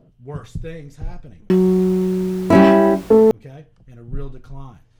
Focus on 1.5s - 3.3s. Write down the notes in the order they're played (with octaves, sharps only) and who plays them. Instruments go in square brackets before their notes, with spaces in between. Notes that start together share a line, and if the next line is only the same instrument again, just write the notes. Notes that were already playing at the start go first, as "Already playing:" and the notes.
Already playing: [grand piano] F#3
[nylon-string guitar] G3 C#4 E4
[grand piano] A3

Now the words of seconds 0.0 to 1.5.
worse things happening.